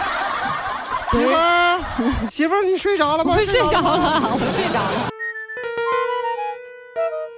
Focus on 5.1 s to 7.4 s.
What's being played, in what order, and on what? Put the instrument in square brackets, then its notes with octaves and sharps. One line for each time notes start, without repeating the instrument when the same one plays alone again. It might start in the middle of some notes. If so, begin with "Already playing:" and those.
Already playing: [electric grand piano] A4
[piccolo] A#6
A6
A6
[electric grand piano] B4
A#4
A#4
[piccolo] C6
[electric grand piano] B4
[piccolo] B5
A#5
G#5
[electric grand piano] A#4 [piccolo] E5
[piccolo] D#5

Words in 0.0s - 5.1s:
媳妇儿，媳妇儿，你睡着了吗？我睡着了，我睡着了。